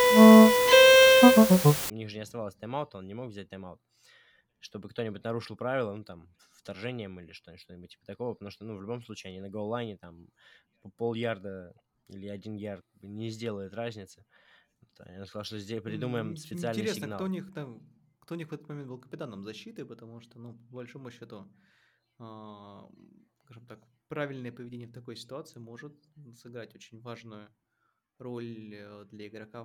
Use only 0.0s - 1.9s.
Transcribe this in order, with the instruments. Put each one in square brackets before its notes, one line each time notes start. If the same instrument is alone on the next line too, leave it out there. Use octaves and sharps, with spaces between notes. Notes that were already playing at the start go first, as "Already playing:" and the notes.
Already playing: [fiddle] B4
[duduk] A3
[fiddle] C5
[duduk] B3
A3
F#3
D3